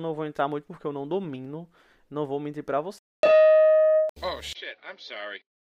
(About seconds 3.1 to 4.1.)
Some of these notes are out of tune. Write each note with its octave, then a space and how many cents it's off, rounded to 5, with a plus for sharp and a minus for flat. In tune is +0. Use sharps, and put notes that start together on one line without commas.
D#5 +10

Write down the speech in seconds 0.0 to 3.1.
eu não vou entrar muito porque eu não domino, não vou mentir para você.